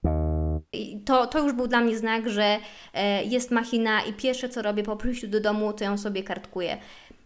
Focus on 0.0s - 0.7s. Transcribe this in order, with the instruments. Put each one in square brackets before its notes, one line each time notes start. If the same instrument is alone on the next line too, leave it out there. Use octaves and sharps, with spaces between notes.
[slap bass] D#2